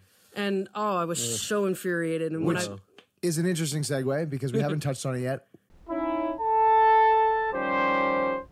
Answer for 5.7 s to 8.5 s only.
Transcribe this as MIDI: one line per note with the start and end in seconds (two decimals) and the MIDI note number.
5.89 6.34 61
5.89 6.34 63
5.89 6.34 64
6.41 7.49 69
6.41 7.49 81
7.53 8.40 51
7.53 8.40 53
7.53 8.40 55
7.53 8.40 61
7.53 8.40 67
7.53 8.40 72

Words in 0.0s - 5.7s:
And oh, I was so infuriated. And when which I. is an interesting segue because we haven't touched on it yet